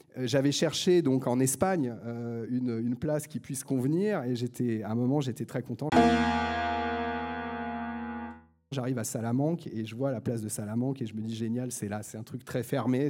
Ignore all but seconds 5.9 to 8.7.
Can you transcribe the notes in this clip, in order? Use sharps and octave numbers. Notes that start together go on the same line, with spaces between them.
E2 A#3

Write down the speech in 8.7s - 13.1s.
J'arrive à Salamanque et je vois la place de Salamanque et je me dis génial c'est là c'est un truc très fermé.